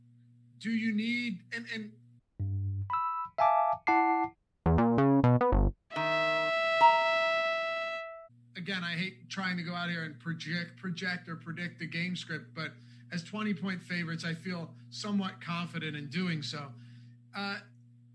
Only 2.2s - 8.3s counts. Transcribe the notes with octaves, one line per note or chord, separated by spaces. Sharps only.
G2
B5 E6
E5 F5 G#5 A5 D6
E4 F#5 A5 D6 C7
E2
A#2
C#3
B2
B3
G1
D#3 E5
A#5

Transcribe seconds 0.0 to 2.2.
do you need, and, and